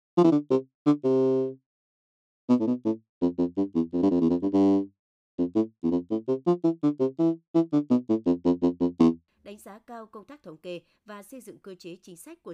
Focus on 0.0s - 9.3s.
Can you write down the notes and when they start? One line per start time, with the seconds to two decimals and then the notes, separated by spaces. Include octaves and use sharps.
0.17 F3
0.24 E3
0.32 D3
0.51 C3
0.86 D3
1.04 C3
2.49 B2
2.60 A2
2.67 B2
2.85 A2
3.22 F2
3.38 F2
3.57 G2
3.75 E2
3.93 F2
4.02 G2
4.11 F2
4.21 E2
4.30 F2
4.42 G2
4.53 G2
5.38 F2
5.55 A2
5.83 E2
5.91 F2
6.10 A2
6.28 C3
6.47 F3
6.64 E3
6.83 D3
7.00 C3
7.19 E3
7.55 E3
7.73 D3
7.90 B2
8.09 A2
8.26 F2
8.45 F2
8.62 F2
8.80 F2
8.99 E2